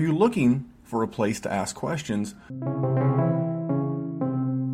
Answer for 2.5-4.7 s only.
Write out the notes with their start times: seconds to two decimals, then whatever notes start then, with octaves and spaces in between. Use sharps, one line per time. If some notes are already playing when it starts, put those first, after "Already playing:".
Already playing: C3 C4
2.62 E4
2.66 C#3 C#4
2.83 C3 C4
2.97 C4
3.01 C#3 C#4
3.18 E3 E4
3.69 C#3 C#4
4.21 C3 C4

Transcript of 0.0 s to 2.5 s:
you looking for a place to ask questions,